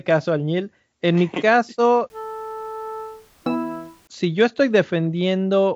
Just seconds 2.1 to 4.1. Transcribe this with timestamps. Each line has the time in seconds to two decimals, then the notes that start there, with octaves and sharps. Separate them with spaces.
2.11 A4
3.46 E3 B3 E4 E6